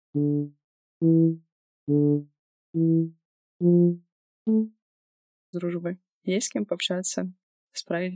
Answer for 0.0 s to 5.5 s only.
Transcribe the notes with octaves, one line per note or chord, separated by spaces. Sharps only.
D3
E3
D3
E3
F3
A3